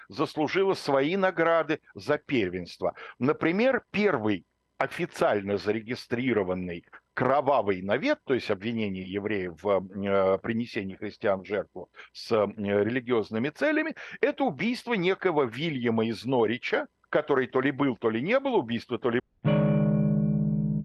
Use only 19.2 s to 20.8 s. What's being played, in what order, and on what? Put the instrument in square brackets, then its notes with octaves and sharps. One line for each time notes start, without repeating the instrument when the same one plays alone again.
[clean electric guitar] C#2 D#3 G#3 C#5 D5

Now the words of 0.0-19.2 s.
заслужила свои награды за первенство. Например, первый официально зарегистрированный кровавый навет, то есть обвинение евреев в э, принесении христиан в жертву с э, религиозными целями, это убийство некого Вильяма из Норича, который то ли был, то ли не был, убийство то ли